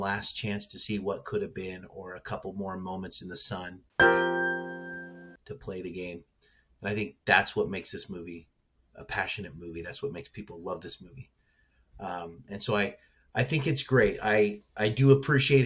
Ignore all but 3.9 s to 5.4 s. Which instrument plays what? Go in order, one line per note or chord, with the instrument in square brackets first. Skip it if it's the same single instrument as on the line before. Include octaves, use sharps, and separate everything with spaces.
[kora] F3 C4 G4 A#4 [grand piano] G6